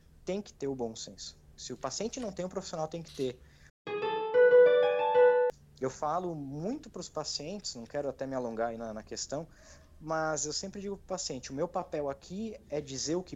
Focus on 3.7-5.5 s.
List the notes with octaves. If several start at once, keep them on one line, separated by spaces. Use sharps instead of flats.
G#4
A4
B4
B4
D5
G#5
A5
B4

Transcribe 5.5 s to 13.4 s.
Eu falo muito para os pacientes, não quero até me alongar aí na, na questão, mas eu sempre digo para o paciente: o meu papel aqui é dizer o que